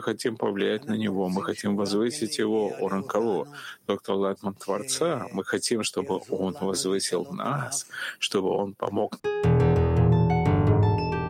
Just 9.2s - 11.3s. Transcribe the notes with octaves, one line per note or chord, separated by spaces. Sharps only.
G#4
E1
E2
E2
A#2
A5
F#5
G1
G#2
A5
E7
G4